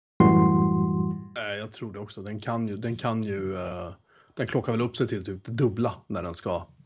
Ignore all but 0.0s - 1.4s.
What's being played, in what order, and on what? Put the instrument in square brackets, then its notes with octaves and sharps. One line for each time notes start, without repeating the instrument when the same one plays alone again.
[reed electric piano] F#2 A2 E3 G3 F#4 C6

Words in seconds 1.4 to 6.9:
Nej, jag tror det också. Den kan ju, den kan ju, eh, den klockar väl upp sig till typ det dubbla när den ska